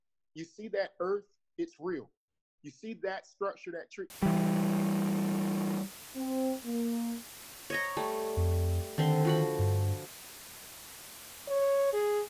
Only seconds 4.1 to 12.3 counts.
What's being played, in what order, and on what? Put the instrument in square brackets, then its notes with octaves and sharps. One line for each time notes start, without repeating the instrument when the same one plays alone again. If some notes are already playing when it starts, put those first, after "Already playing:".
[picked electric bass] E3 G3
[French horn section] C4
A#3
[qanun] C#5 D#5 A#5
G3 A3
[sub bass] F2
[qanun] D3 C4 C6 [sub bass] D#3
[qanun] F3 F#4 B5
[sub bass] G2
[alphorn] C#5
G#4